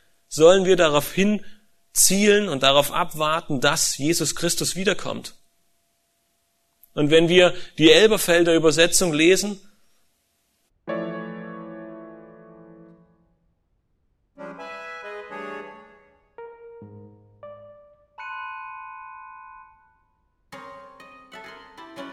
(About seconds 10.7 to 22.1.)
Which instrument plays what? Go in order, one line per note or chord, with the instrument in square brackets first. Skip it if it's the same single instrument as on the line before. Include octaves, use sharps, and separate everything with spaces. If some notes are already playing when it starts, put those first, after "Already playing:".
[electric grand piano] E3 F3 A3 C#5 D5 E5
[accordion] F3 G3 G#3 C#4 D4
B4 E5 G#5
G#3 G#4 B4 D#5
E3 G3 A3 D4 G#4 C#5
[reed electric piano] A#4
G#2
D5
[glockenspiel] A5 B5 C6 F#6 C#7 D#7
[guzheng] C4 G#4 A#4 C#5
D#5
A4 E5 F#5
G#4 A#4 C6
E4 G4 A5 C6
F#3 G#3 C#4 B4 D5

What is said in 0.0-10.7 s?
sollen wir darauf hin zielen und darauf abwarten, dass Jesus Christus wiederkommt. Und wenn wir die Elberfelder Übersetzung lesen,